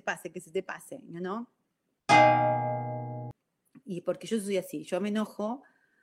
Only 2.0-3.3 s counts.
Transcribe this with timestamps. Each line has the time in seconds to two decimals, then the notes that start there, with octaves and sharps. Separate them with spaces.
2.09 B2 D#3 A#3 G#4